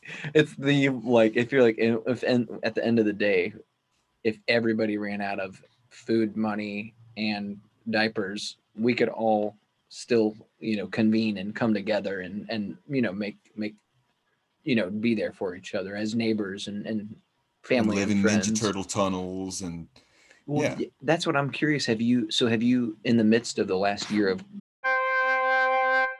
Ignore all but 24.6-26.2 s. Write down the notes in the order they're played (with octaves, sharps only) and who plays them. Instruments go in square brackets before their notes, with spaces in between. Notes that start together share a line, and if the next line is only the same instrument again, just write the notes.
[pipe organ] C5 G5